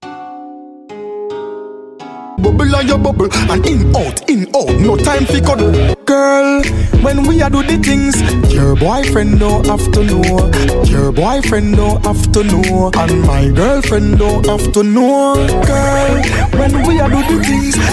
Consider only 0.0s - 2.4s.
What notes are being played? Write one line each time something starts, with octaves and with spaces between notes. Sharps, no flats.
C4 D4 F#4
G#3
C3 D#4
B3 C#4 E4